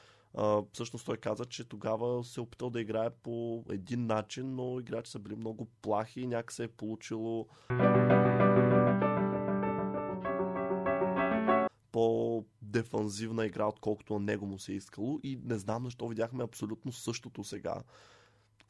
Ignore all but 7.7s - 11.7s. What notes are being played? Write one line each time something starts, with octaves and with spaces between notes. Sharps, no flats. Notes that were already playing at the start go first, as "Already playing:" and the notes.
Already playing: B2
G3 B3 D4
B2
G3 B3 D4
B2
G3 B3 D4
B2
G3 B3 D4
G3
D4 A4
G3
D4 A4
G3
D4 A4
G3
D4 A4
F#3
C#4 G4 C#5 E5
F#3
C#4 G4 C#5 E5
F#3
C#4 G4 C#5 E5
F#3
C#4 G4 C#5 E5
A3
C#4 F#4 C#5 E5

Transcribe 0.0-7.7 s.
А, всъщност той каза, че тогава се е опитал да играе по един начин, но играчи са били много плахи и някак се е получило